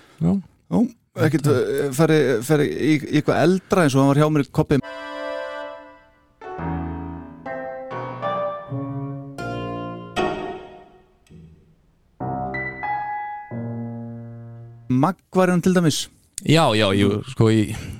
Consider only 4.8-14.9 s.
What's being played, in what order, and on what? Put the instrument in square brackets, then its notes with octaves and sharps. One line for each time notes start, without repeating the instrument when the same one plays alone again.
[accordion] D4 C5 D5 E5 B5
[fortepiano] F#4 A4
[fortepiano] A1 C#3 [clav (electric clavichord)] E2
[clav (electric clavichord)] C4 [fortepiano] E5
[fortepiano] A#1 B2
[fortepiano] B1 G5 [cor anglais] D5
[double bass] C#3
[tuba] A#1 [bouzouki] F4
[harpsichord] D#4 F#4 G#4 A4 D#5 F5
[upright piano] C2
B6
G#5
A#2